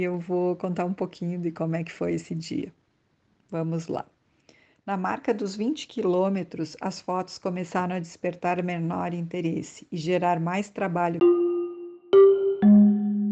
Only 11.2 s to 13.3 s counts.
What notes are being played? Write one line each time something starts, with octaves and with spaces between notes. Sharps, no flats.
F4
G4
G#3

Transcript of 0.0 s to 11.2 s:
eu vou contar um pouquinho de como é que foi esse dia. Vamos lá. Na marca dos 20 quilômetros, as fotos começaram a despertar menor interesse e gerar mais trabalho